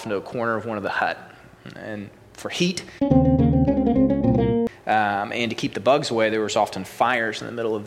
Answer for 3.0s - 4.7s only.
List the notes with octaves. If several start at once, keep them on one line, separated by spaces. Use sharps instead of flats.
C#4
D#2 C#3 C4
C4
D#2 C#3 A#3
C4
C#2 C#3 C#4
C4
A#3
C#2 C#3 C4
C#4
C2 A#2 C4
C4
A#3